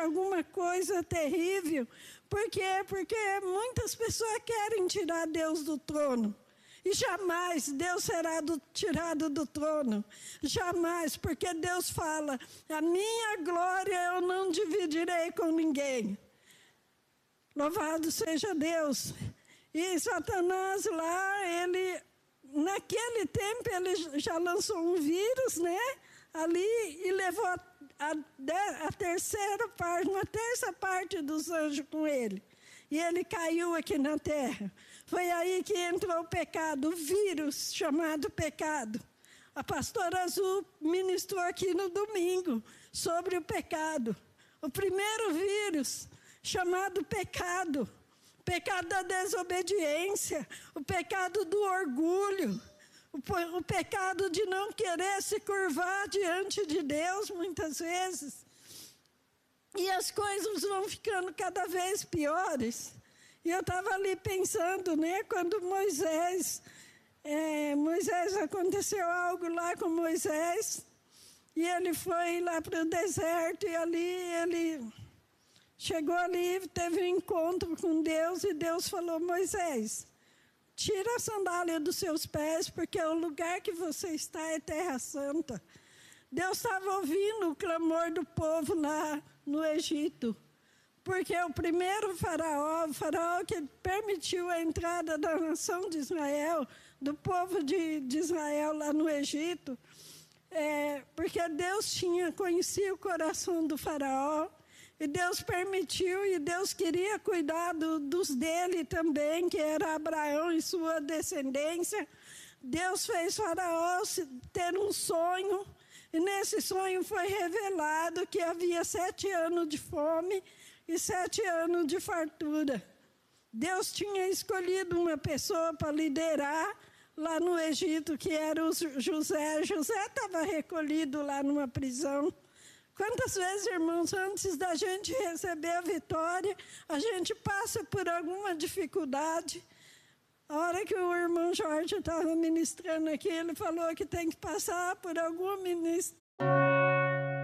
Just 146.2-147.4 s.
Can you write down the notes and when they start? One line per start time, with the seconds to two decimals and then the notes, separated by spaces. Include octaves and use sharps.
146.40 C#3 F#4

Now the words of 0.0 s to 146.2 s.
alguma coisa terrível. Por quê? Porque muitas pessoas querem tirar Deus do trono. E jamais Deus será do, tirado do trono. Jamais, porque Deus fala: a minha glória eu não dividirei com ninguém. Louvado seja Deus. E Satanás lá, ele, naquele tempo, ele já lançou um vírus, né? Ali e levou a, a, a terceira parte, uma terça parte dos anjos com ele. E ele caiu aqui na terra. Foi aí que entrou o pecado, o vírus chamado pecado. A pastora Azul ministrou aqui no domingo sobre o pecado. O primeiro vírus chamado pecado. O pecado da desobediência, o pecado do orgulho, o, pecado de não querer se curvar diante de Deus muitas vezes. E as coisas vão ficando cada vez piores. E eu estava ali pensando, né, quando Moisés, é, Moisés aconteceu algo lá com Moisés, e ele foi lá para o deserto, e ali ele chegou ali, teve um encontro com Deus, e Deus falou: Moisés, tira a sandália dos seus pés, porque o lugar que você está é terra santa. Deus estava ouvindo o clamor do povo lá no Egito. Porque o primeiro faraó, o faraó que permitiu a entrada da nação de Israel, do povo de, de Israel lá no Egito, é, porque Deus tinha conhecido o coração do faraó, e Deus permitiu, e Deus queria cuidar do, dos dele também, que era Abraão e sua descendência. Deus fez Faraó ter um sonho, e nesse sonho foi revelado que havia sete anos de fome e sete anos de fartura. Deus tinha escolhido uma pessoa para liderar lá no Egito, que era o José. José estava recolhido lá numa prisão. Quantas vezes, irmãos, antes da gente receber a vitória, a gente passa por alguma dificuldade? A hora que o irmão Jorge estava ministrando aqui, ele falou que tem que passar por alguma,